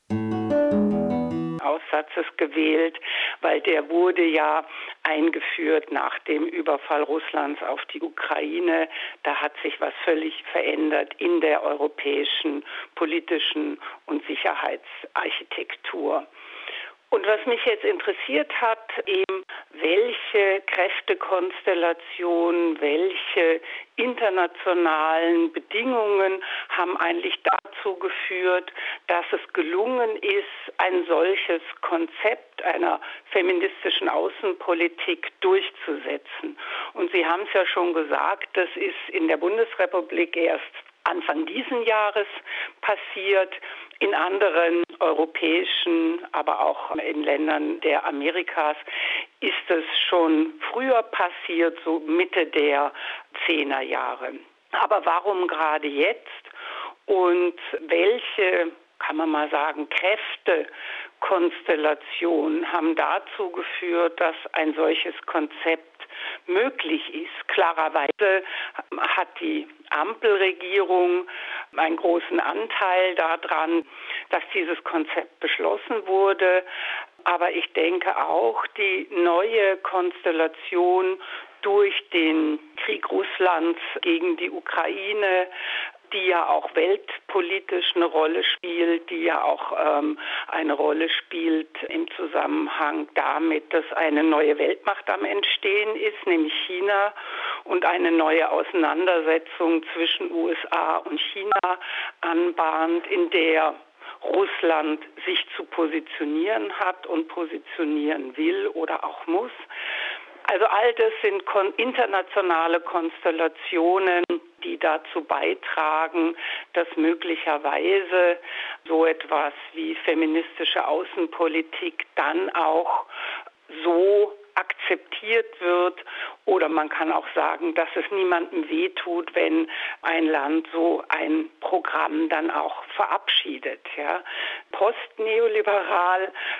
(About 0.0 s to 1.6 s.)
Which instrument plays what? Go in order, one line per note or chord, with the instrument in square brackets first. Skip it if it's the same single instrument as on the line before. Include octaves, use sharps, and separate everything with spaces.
[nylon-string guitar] A2
F#4
D4
G#3
E2
B3
E3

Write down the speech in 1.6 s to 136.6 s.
Aussatzes gewählt, weil der wurde ja eingeführt nach dem Überfall Russlands auf die Ukraine. Da hat sich was völlig verändert in der europäischen politischen und Sicherheitsarchitektur. Und was mich jetzt interessiert hat, eben welche Kräftekonstellationen, welche internationalen Bedingungen haben eigentlich dazu geführt, dass es gelungen ist, ein solches Konzept einer feministischen Außenpolitik durchzusetzen. Und Sie haben es ja schon gesagt, das ist in der Bundesrepublik erst Anfang diesen Jahres passiert. In anderen europäischen, aber auch in Ländern der Amerikas ist es schon früher passiert, so Mitte der Zehnerjahre. Aber warum gerade jetzt? Und welche kann man mal sagen, Kräftekonstellationen haben dazu geführt, dass ein solches Konzept möglich ist. Klarerweise hat die Ampelregierung einen großen Anteil daran, dass dieses Konzept beschlossen wurde. Aber ich denke auch, die neue Konstellation durch den Krieg Russlands gegen die Ukraine die ja auch weltpolitisch eine Rolle spielt, die ja auch ähm, eine Rolle spielt im Zusammenhang damit, dass eine neue Weltmacht am Entstehen ist, nämlich China, und eine neue Auseinandersetzung zwischen USA und China anbahnt, in der Russland sich zu positionieren hat und positionieren will oder auch muss. Also all das sind internationale Konstellationen, die dazu beitragen, dass möglicherweise so etwas wie feministische Außenpolitik dann auch so akzeptiert wird oder man kann auch sagen, dass es niemandem wehtut, wenn ein Land so ein Programm dann auch verabschiedet. Ja. Postneoliberal